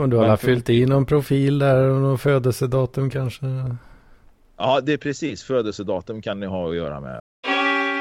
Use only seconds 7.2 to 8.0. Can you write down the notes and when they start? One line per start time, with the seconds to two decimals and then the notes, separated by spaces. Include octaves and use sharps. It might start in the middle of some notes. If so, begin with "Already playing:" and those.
7.43 C#4 G4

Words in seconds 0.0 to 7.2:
men du har fyllt i någon profil där och någon födelsedatum kanske. Ja, det är precis. Födelsedatum kan ni ha att göra med.